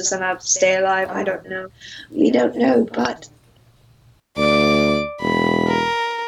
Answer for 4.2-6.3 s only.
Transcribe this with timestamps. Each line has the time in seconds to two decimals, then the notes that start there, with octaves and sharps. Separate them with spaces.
4.37 D2 D5 D6
5.22 E1 B5
5.67 A#4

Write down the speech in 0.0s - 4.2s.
somehow stay alive. I don't know. We don't know, but